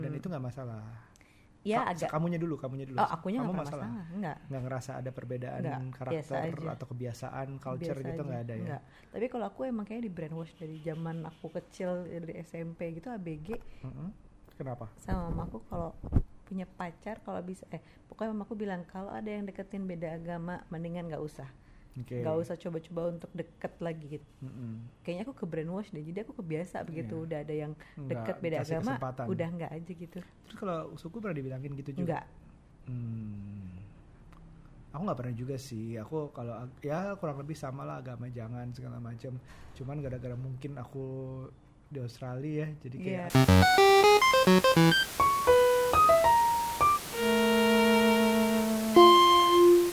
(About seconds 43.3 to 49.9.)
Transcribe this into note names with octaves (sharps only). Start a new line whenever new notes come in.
C3
F#2
F#5
G4
G#4
C6
C5
F#3
C5
E3
G6
C#6
B4
D#6
E5
A#5
D6
A3 A#4
F4 C6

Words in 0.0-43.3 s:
dan itu nggak masalah Ya Ka- agak. kamunya dulu kamunya dulu Oh akunya kamu pernah masalah. Enggak. nggak ngerasa ada perbedaan Nggak, biasa karakter atau kebiasaan culture Biasa gitu nggak ada ya Enggak. Tapi kalau aku emang kayak di brainwash dari zaman aku kecil dari SMP gitu ABG Mm-mm. kenapa sama mama aku kalau punya pacar kalau bisa eh pokoknya mama aku bilang kalau ada yang deketin beda agama mendingan nggak usah nggak usah coba-coba untuk deket lagi gitu Mm-mm. kayaknya aku ke brainwash deh jadi aku kebiasa begitu Iya. udah ada yang Nggak deket beda kasih agama kesempatan. udah nggak aja gitu terus kalau suku pernah dibilangin gitu juga nggak Hmm. Aku nggak pernah juga sih. Aku kalau ya kurang lebih sama lah agama jangan segala macam. Cuman gara-gara mungkin aku di Australia ya, jadi kayak Iya.